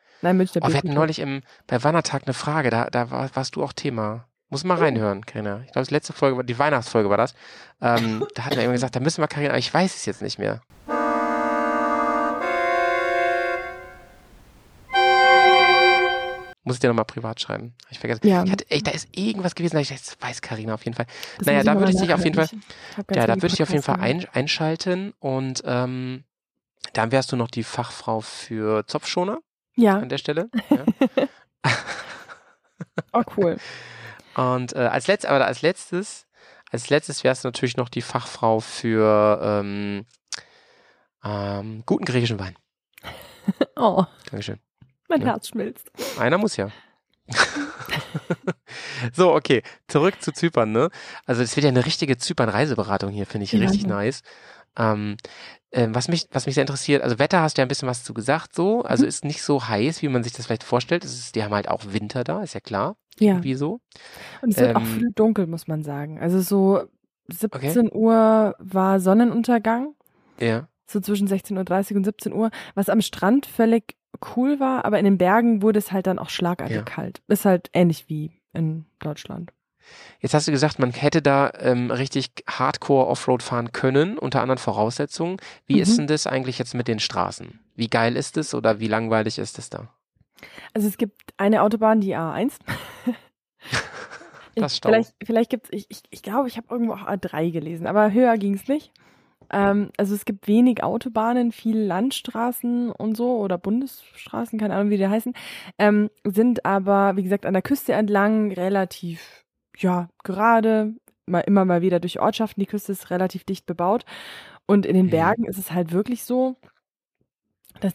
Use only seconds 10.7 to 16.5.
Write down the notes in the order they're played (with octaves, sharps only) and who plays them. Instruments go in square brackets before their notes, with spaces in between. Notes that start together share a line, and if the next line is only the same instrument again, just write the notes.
[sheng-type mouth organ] A#3 B3 D4 D#4
F4 F#4 C5 C#5 F5
[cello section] F#4 C5 [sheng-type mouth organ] G5